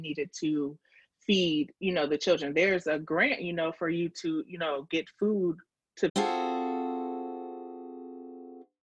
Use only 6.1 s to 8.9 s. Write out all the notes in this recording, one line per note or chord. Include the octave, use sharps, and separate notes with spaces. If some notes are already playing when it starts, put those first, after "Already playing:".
C4 F4 F#4 G#4 A4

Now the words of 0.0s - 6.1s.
needed to feed, you know, the children. There's a grant, you know, for you to, you know, get food to